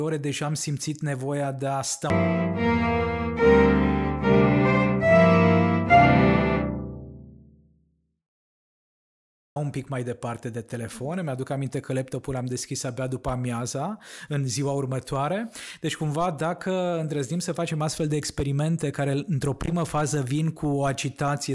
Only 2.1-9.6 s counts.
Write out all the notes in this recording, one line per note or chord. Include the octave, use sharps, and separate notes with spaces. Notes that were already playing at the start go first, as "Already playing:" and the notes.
Already playing: G2 F3 A#3 E4
E2 E3 A#3 A#4
D2 D3 G3 C4 A#4
D2 C3 G3 D4 A#4
C5
G2 F3 A#3 E4 E5
D2 C3 E3 G3 D4 F5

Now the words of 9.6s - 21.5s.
un pic mai departe de telefon. Mi-aduc aminte că laptopul am deschis abia după amiaza, în ziua următoare. Deci cumva dacă îndrăznim să facem astfel de experimente care într-o primă fază vin cu o agitație